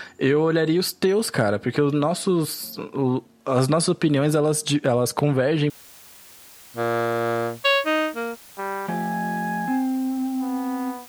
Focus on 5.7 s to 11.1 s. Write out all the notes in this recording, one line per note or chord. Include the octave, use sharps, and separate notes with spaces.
A#2
C#5
D#4
A#3
G3
F3 A3 G4 G#5
C4
B3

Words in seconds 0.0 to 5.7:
eu olharia os teus, cara, porque os nossos, o, as nossas opiniões, elas, elas convergem